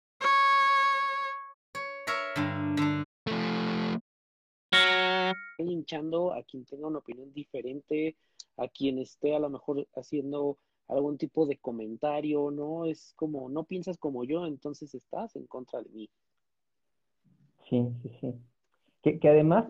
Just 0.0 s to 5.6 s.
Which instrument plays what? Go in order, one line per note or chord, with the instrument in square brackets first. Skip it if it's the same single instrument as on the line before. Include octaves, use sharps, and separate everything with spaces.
[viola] C#5
[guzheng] C#5
A#4 C#5 E5 A#5
G2 D3
D3 D4
[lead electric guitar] F3 A3
[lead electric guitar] F#3 [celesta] F6 A#6 C#7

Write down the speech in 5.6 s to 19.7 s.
linchando a quien tenga una opinión diferente, a quien esté a lo mejor haciendo algún tipo de comentario, ¿no? Es como, no piensas como yo, entonces estás en contra de mí. Sí, sí, sí. Que, que además,